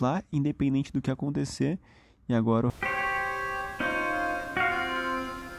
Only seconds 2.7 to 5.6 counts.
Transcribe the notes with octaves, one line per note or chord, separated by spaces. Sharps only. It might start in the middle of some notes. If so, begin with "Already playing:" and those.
G4 C5 C#5
C#4 D#4 F4 C5
F#4 F5
C4 F4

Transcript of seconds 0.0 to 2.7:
lá, independente do que acontecer, e agora o